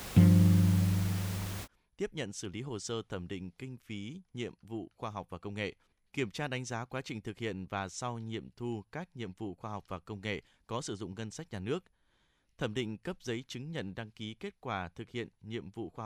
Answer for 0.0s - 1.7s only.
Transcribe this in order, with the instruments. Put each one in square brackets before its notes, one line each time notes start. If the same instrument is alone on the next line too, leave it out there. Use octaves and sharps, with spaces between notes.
[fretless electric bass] G2 F3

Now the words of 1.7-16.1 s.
tiếp nhận xử lý hồ sơ thẩm định kinh phí nhiệm vụ khoa học và công nghệ, kiểm tra đánh giá quá trình thực hiện và sau nhiệm thu các nhiệm vụ khoa học và công nghệ có sử dụng ngân sách nhà nước, thẩm định cấp giấy chứng nhận đăng ký kết quả thực hiện nhiệm vụ khoa